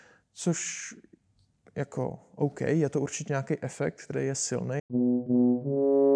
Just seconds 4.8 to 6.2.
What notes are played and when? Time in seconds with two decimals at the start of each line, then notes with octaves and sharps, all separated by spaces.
4.91 B2
5.28 B2
5.64 C#3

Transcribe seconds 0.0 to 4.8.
Což jako OK, je to určitě nějaký efekt, který je silný.